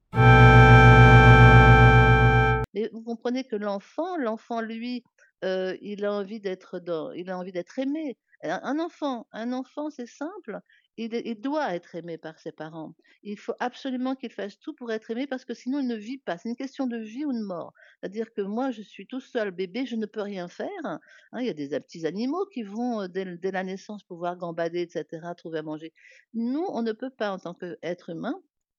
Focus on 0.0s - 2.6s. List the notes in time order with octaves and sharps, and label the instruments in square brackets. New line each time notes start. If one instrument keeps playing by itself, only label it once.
[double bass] A#1 B2 [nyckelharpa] A4 G5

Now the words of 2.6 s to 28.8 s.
Mais vous comprenez que l'enfant l'enfant lui, heu, il a envie d'être il a envie d'être aimé. Un enfant un enfant c'est simple, il il doit être aimé par ses parents. Il faut absolument qu'il fasse tout pour être aimé parce que sinon il ne vit pas. C'est une question de vie ou de mort. C'est-à-dire que moi je suis tout seul bébé, je ne peux rien faire, hein. Il y a des petits animaux qui vont, heu, dès dès la naissance pouvoir gambader et cetera, trouver à manger. Nous, on ne peut pas en tant qu'être humain